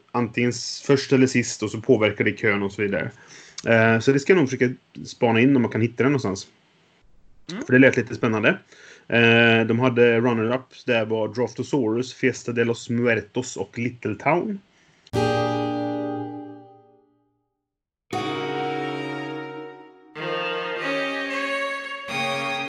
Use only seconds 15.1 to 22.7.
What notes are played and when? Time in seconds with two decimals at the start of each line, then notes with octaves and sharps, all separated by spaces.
15.13 A#2 D4 G4 G#4
18.13 C#3 D#4 E4 F#4 G#4 A#4 F#5
20.15 D#3 F3
20.78 C#4 G4 D#5
21.27 C#5
22.08 C#3 A#3 C#5 G5 D#6